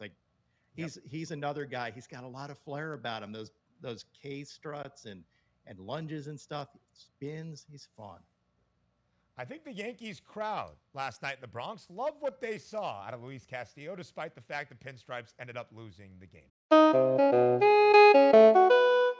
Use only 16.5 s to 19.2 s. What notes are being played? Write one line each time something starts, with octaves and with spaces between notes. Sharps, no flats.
D#4
C3
C#4
B2
G#4
G#4
C#4
A3
F#4
B4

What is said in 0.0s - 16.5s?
Like he's yep. he's another guy. He's got a lot of flair about him. Those those K struts and and lunges and stuff. Spins. He's fun. I think the Yankees crowd last night in the Bronx loved what they saw out of Luis Castillo, despite the fact the Pinstripes ended up losing the game.